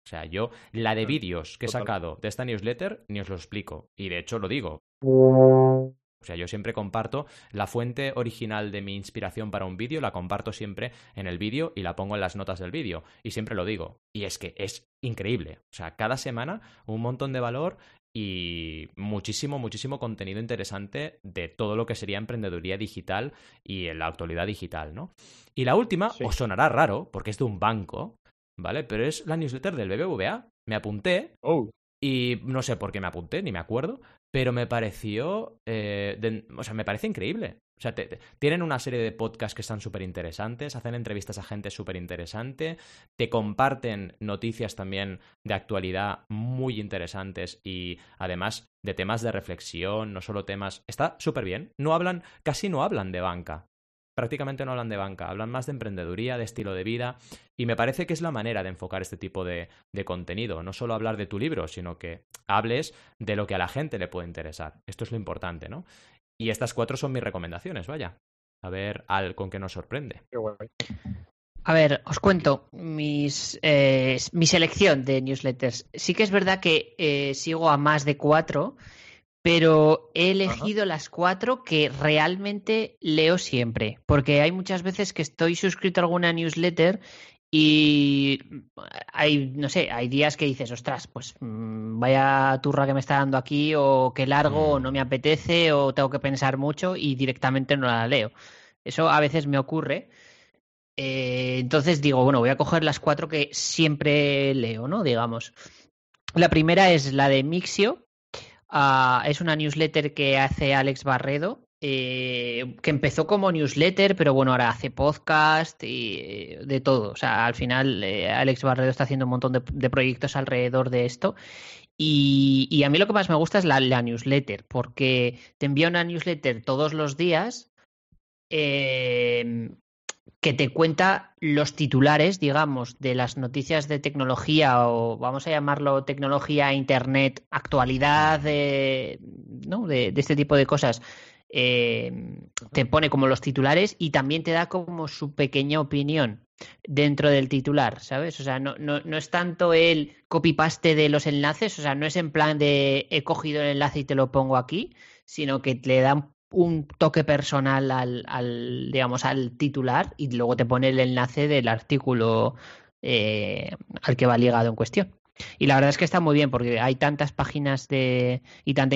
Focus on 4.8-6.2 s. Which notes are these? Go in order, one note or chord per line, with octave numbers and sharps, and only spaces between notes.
C3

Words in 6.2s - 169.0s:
O sea, yo siempre comparto la fuente original de mi inspiración para un vídeo, la comparto siempre en el vídeo y la pongo en las notas del vídeo. Y siempre lo digo. Y es que es increíble. O sea, cada semana un montón de valor y muchísimo, muchísimo contenido interesante de todo lo que sería emprendeduría digital y en la actualidad digital, ¿no? Y la última os sonará raro, porque es de un banco, ¿vale? Pero es la newsletter del BBVA. Me apunté. Oh. Y no sé por qué me apunté, ni me acuerdo, pero me pareció, eh, o sea, me parece increíble. O sea, tienen una serie de podcasts que están súper interesantes, hacen entrevistas a gente súper interesante, te comparten noticias también de actualidad muy interesantes y además de temas de reflexión, no solo temas... Está súper bien. No hablan, casi no hablan de banca prácticamente no hablan de banca, hablan más de emprendeduría, de estilo de vida, y me parece que es la manera de enfocar este tipo de, contenido, no solo hablar de tu libro, sino que hables de lo que a la gente le puede interesar. Esto es lo importante, ¿no? Y estas cuatro son mis recomendaciones, vaya. A ver al con qué nos sorprende. A ver, os cuento mis, eh, mi selección de newsletters. Sí que es verdad que eh, sigo a más de cuatro, pero he elegido las cuatro que realmente leo siempre, porque hay muchas veces que estoy suscrito a alguna newsletter y hay, no sé, hay días que dices, ostras, pues mm, vaya turra que me está dando aquí, o qué largo, o no me mm. apetece, o tengo que pensar mucho y directamente no la leo. Eso a veces me ocurre. Eh, entonces digo, bueno, voy a coger las cuatro que siempre leo, ¿no? Digamos. La primera es la de Mixio, Ah, es una newsletter que hace Alex Barredo, eh, que empezó como newsletter, pero bueno, ahora hace podcast y eh, de todo. O sea, al final eh, Alex Barredo está haciendo un montón de, proyectos alrededor de esto. Y, a mí lo que más me gusta es la, la newsletter, porque te envía una newsletter todos los días que te cuenta los titulares, digamos, de las noticias de tecnología o vamos a llamarlo tecnología, internet, actualidad, de, ¿no? de, este tipo de cosas. Eh, te pone como los titulares y también te da como su pequeña opinión dentro del titular, ¿sabes? O sea, no, no, no es tanto el copy-paste de los enlaces, o sea, no es en plan de he cogido el enlace y te lo pongo aquí, sino que le dan un toque personal al, digamos, al titular y luego te pone el enlace del artículo eh, al que va ligado en cuestión. Y la verdad es que está muy bien porque hay tantas páginas de y tanta